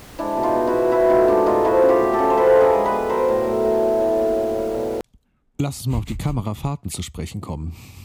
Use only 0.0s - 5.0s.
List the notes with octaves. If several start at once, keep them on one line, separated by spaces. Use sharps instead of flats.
G#3 D4 E4
B2
D#4 F4
B3
E4 F#4
B2
E3 E4 F#4
A2 D#4 F4
G#3 D4 E4
A2 D#4 F4
F3 E4 F#4
C#3
F4 G4
A3
G4 A4
C#3
C5
F3 A4 B4
D3
G#4 A#4
G#3
A4 B4
B3
F#3 A#4 C5
A2
A3
A2
F#3
A2
A#3
A2
G3
B2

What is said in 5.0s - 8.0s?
Lass uns mal auf die Kamerafahrten zu sprechen kommen.